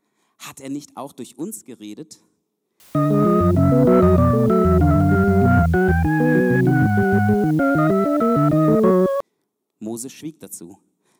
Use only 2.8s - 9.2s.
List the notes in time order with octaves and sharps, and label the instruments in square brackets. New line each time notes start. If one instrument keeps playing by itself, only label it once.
[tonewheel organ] D3 D#5
G#3
F3
F#2
C#3 E5
B3
F#3 E5
F2 D#5
B2 D5
A3
F#3 E5
E2
D3 F5
E5
F#2 F5
G3
F#2
B2
E2
F#3 F#5
E2 G5
D#3 G#5
B3
F#3
C3
D#3 F#5
G#2
G3
G#2
G#3
D#3
C#4 F5
D#3 D#5
G3 E5
D4
A#3 E5
D3
D#3 D#5
A3
F#3 C#5